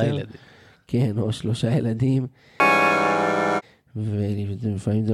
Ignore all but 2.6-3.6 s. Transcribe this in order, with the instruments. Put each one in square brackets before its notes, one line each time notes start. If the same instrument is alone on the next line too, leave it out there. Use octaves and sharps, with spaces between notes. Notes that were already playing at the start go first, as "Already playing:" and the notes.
Already playing: [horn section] G#2 E3 G3 C#4